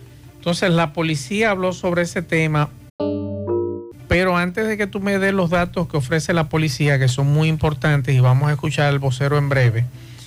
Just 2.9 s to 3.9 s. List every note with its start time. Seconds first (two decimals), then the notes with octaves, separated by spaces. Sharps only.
3.00 G2 G#3 D4
3.47 F4 A#4